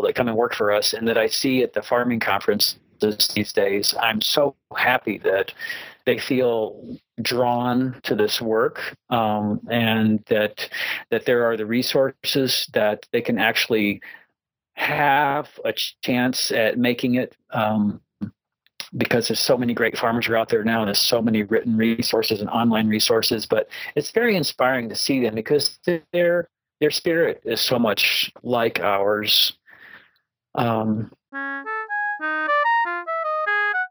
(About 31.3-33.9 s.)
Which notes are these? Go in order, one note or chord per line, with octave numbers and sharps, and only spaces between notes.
C#4
A4
G#5
D#4
D5
A#5
F4
E5
D#5
G#4
F#5